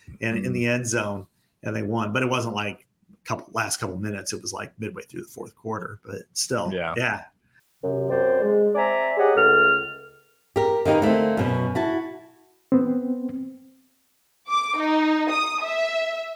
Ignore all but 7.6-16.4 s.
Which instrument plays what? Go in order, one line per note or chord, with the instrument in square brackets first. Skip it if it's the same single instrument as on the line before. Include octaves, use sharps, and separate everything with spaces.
[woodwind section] F#2 C3
F#2 C4 C5 D5
G#3
C4 D5 E5 G#5 A#5
G4 G#4 C#5 D#5 F#5
C#2 A3 A4 F6
[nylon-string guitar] G4 A#4
D#3 A#3 D#4 G4 B4
D3 A3 A#3 C4
F#2 B2 C#4
E4 F#4 A5
[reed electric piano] B3 C4
[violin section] D6
D#4
D#6
E5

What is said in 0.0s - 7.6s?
and in the end zone and they won, but it wasn't like a couple last couple minutes. It was like midway through the fourth quarter, but still, yeah, yeah.